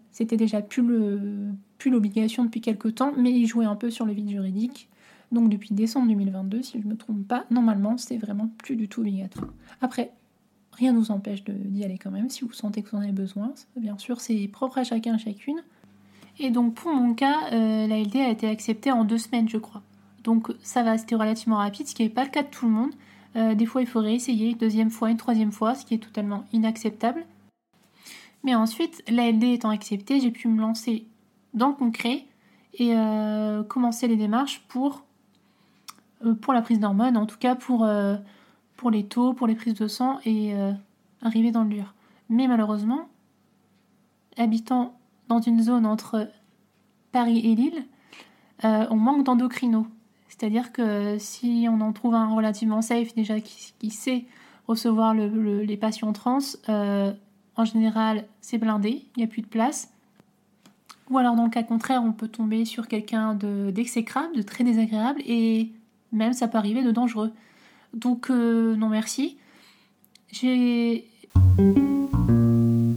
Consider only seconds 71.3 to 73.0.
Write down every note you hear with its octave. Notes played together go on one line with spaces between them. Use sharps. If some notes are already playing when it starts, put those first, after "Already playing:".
F#2
G3
C#4
A#1
A#2